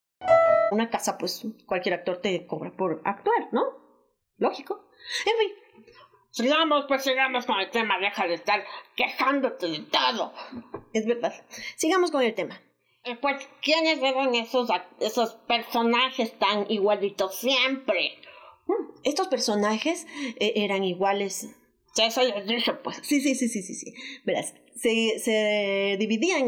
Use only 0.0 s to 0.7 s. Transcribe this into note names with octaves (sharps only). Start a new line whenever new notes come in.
F#5
E5
D#5